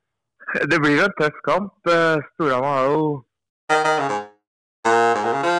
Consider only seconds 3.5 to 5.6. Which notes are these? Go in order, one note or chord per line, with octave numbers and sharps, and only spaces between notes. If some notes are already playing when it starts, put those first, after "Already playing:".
D#3
D#3
C#3
G#2
A#2
G#2
A#2
C#3
F3